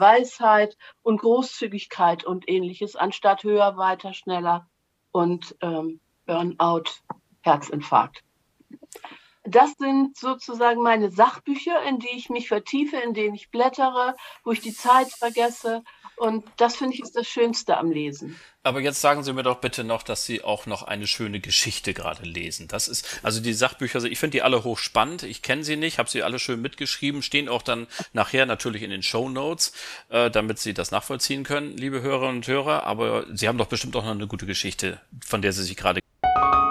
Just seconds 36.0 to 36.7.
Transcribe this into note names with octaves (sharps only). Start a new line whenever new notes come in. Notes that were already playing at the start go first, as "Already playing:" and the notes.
F#5
D#6
C#6
D#6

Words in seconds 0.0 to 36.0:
Weisheit und Großzügigkeit und ähnliches, anstatt höher, weiter, schneller und ähm, Burnout, Herzinfarkt. Das sind sozusagen meine Sachbücher, in die ich mich vertiefe, in denen ich blättere, wo ich die Zeit vergesse und das finde ich ist das Schönste am Lesen. Aber jetzt sagen Sie mir doch bitte noch, dass Sie auch noch eine schöne Geschichte gerade lesen. Das ist, also die Sachbücher, ich finde die alle hochspannend. Ich kenne sie nicht, habe sie alle schön mitgeschrieben, stehen auch dann nachher natürlich in den Show Notes, äh, damit Sie das nachvollziehen können, liebe Hörerinnen und Hörer. Aber Sie haben doch bestimmt auch noch eine gute Geschichte, von der Sie sich gerade